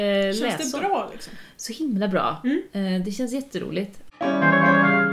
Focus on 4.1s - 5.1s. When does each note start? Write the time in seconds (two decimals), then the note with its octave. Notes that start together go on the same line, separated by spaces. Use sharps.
4.21 G3 C#4 E4
4.42 E3 C5
4.52 C#5
4.62 G3 C#4 E4 C5
4.73 C#5
4.83 C#3 F5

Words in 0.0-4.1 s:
Känns läsår. det bra liksom? Så himla bra. Mm. Eh, det känns jätteroligt.